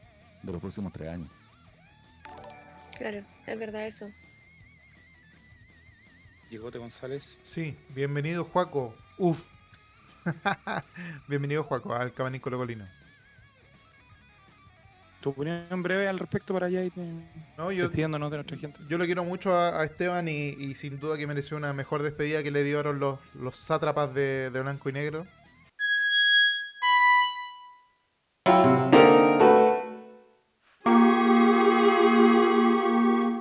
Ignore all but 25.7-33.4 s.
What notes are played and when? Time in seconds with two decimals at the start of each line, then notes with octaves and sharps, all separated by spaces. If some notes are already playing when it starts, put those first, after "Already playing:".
25.82 G#6
26.83 B5
28.46 F#3 E4 F4 G5 E6
28.64 C3
28.93 D3 A#3 C4 D#4 A#4
29.40 A3 F#4 B4
30.86 A#3 F4 G4 G#4 C#6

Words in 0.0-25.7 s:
de los próximos tres años. claro, es verdad eso. Diegote González. Sí, bienvenido Juaco. Uf. Bienvenido Juaco al Cabanín Colocolino. Tu opinión breve al respecto para allá y te... No, yo, despidiéndonos de nuestra gente. yo lo quiero mucho a, a Esteban y, y sin duda que mereció una mejor despedida que le dieron los, los sátrapas de, de blanco y negro.